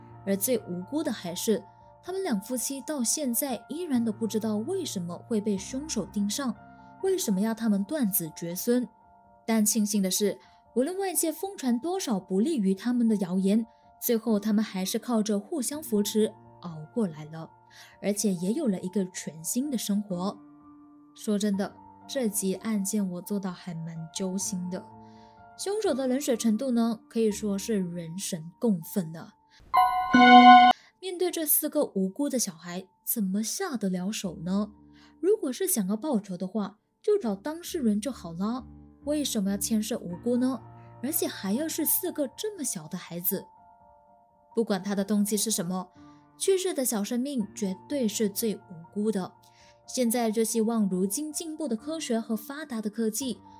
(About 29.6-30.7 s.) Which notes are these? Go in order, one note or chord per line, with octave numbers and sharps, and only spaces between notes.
F#5 B5 C6
B3 F#5 C6 F#6